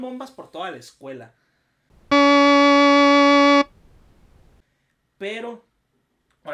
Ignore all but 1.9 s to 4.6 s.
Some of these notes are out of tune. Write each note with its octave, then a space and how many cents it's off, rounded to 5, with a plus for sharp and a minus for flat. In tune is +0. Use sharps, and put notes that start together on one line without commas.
C#4 +40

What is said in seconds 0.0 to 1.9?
bombas por toda la escuela.